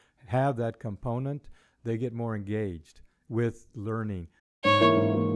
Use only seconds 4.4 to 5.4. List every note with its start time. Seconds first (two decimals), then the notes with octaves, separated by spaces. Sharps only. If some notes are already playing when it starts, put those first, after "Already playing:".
4.64 G#2 C#5
4.80 E3 A#3 E4 A#4
4.97 G#2
5.13 E3 A#3 E4 A#4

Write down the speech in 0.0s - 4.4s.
have that component, they get more engaged with learning.